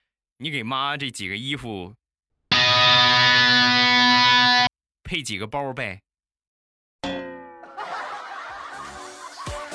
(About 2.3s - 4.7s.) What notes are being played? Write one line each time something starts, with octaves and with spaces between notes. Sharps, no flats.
B3 D#5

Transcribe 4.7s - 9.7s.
配几个包呗。